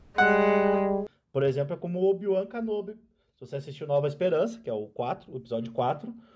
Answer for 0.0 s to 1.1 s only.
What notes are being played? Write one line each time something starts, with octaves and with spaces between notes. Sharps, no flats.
G3 G#3 F#5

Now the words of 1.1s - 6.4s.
Por exemplo, é como o Obi-Wan Kenobi. Se você assistiu Nova Esperança, que é o 4, o episódio 4,